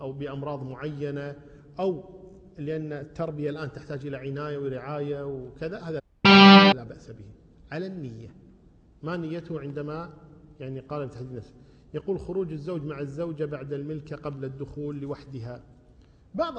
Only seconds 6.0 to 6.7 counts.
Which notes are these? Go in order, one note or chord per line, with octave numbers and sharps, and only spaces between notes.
G3 D4 G4 B4 D5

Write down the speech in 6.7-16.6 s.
لا بأس به. على النية. ما نيته عندما يعني قال بتحديد النفس يقول خروج الزوج مع الزوجة بعد الملكة قبل الدخول لوحدها. بعض